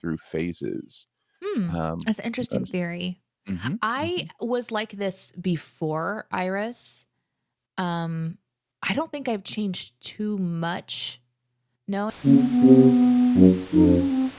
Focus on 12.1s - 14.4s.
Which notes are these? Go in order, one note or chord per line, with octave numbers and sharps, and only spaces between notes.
C#3 A#3
B3
B3
C3
F#2
F2 D#4
D4
C#4
C4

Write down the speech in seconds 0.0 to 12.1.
through phases. Hmm. Um, That's an interesting theory. mhm. I was like this before Iris. Um, I don't think I've changed too much. No,